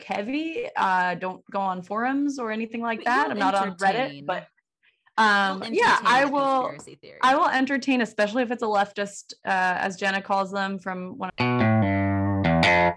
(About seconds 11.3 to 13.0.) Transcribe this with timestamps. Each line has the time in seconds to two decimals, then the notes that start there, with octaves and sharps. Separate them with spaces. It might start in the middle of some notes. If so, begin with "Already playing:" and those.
11.40 B2
11.60 A2
11.82 G2
12.45 E2
12.63 G2
12.66 F2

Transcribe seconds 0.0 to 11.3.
heavy. Uh, don't go on forums or anything like but that. I'm not on Reddit, but um, yeah, I will. I will entertain, especially if it's a leftist, uh, as Jenna calls them from one